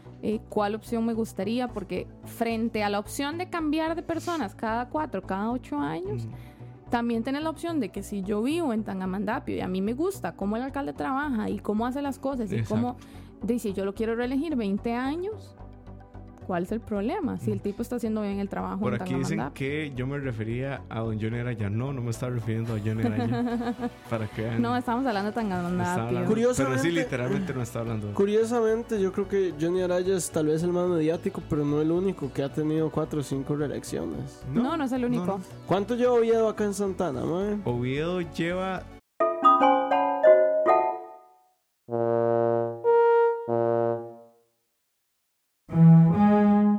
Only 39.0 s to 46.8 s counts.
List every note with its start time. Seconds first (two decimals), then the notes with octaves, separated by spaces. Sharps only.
39.20 F4 A4 E5
39.42 C#4 F4 B5 D#6
39.60 C#4 C5 G#5 C6
39.91 C#5 F#5 A5 B5
40.23 F#4 C5 D#5
40.66 F4 F#4 A4 E5 F#5 A5
41.91 A#2
42.85 A#4
43.48 A#2
45.70 E3
46.14 G#3